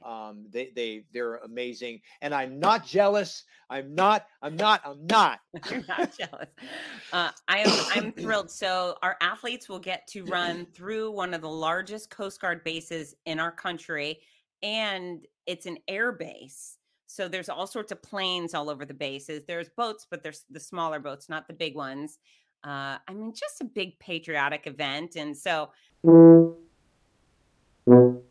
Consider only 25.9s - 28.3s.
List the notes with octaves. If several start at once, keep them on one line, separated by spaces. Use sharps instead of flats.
E3
B2